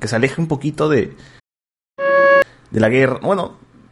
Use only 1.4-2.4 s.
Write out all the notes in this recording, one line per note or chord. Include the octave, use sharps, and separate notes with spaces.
C#5